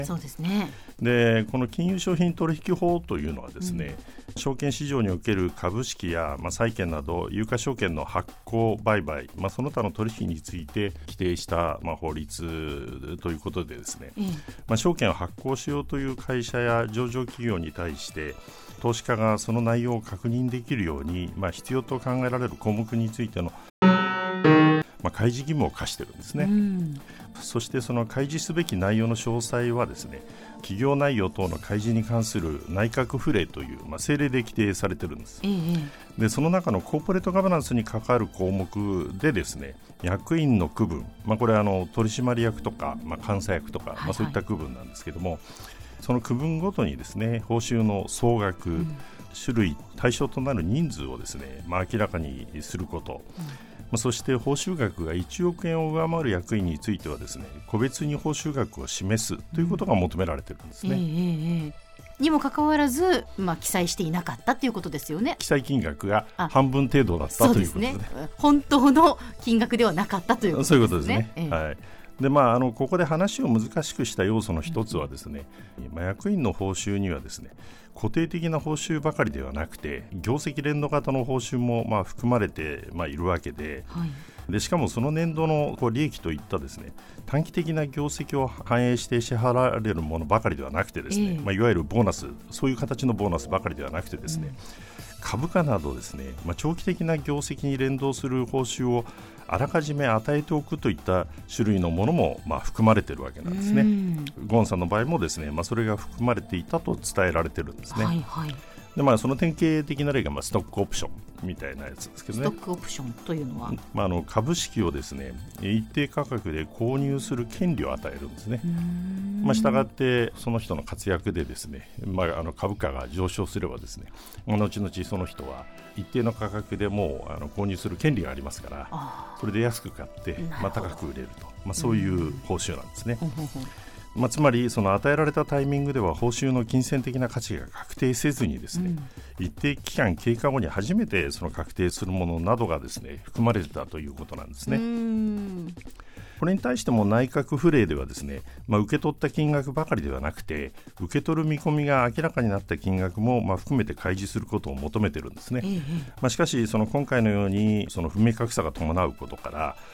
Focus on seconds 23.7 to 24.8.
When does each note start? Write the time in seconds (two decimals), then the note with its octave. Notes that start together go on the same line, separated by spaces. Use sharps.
23.82 F#3
24.44 D#3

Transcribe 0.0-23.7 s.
そうですね。でこの金融商品取引法というのはですね、うん、証券市場における株式や、まあ、債券など有価証券の発行売買、まあ、その他の取引について規定した、まあ、法律ということでですね、うん、まあ、証券を発行しようという会社や上場企業に対して投資家がその内容を確認できるように、まあ、必要と考えられる項目についての、